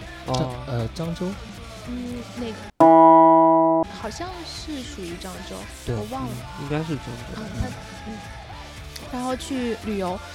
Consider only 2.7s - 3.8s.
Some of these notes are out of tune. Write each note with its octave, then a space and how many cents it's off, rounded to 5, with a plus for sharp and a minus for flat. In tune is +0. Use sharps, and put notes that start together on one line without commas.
E3 -20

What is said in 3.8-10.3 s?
好像是属于漳州，我忘了。应该是漳州嗯，他嗯，然后去旅游，